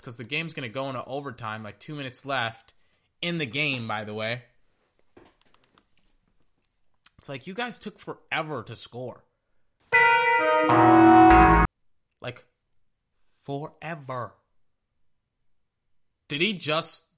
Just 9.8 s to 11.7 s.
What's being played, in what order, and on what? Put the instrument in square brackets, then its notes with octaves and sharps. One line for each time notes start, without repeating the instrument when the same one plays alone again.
[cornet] A#4 [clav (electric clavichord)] B4
[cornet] D#4
[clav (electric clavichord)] A#2 [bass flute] E4 [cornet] F#4
[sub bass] A1 [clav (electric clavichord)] D#3 G#3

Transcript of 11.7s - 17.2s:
like forever. Did he just?